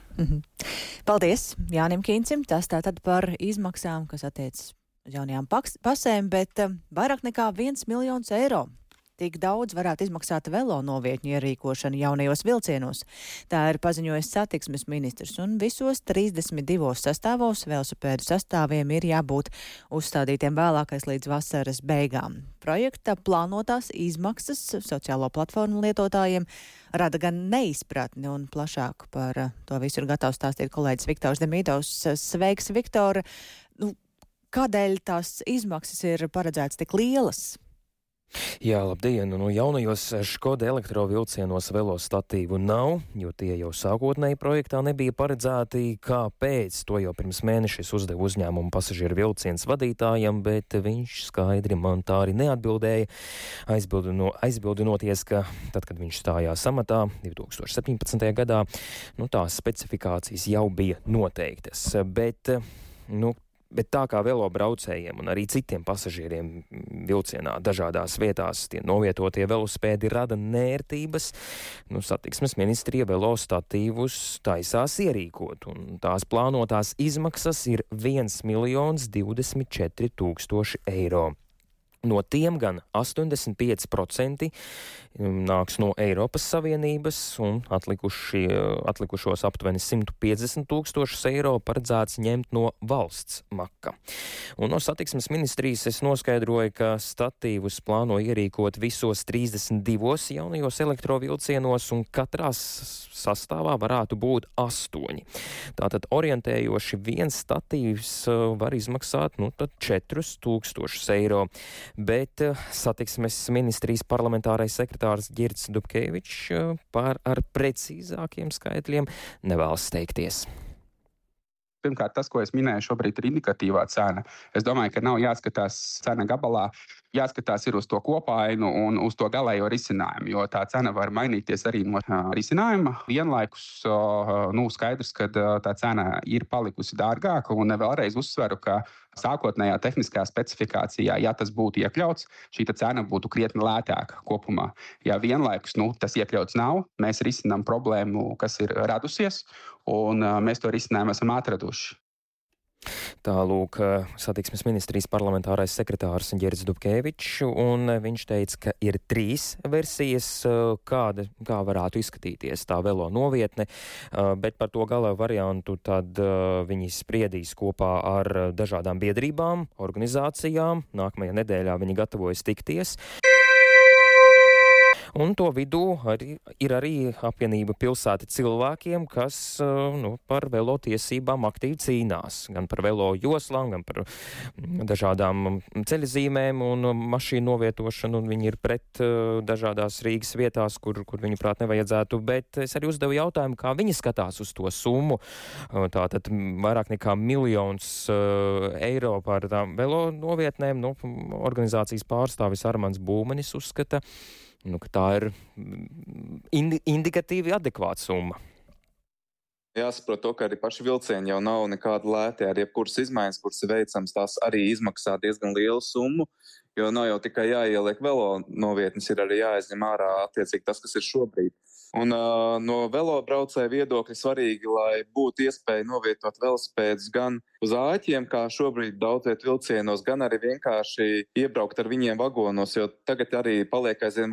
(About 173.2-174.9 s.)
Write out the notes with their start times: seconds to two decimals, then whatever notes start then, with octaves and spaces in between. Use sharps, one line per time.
173.23 C5 B6 D7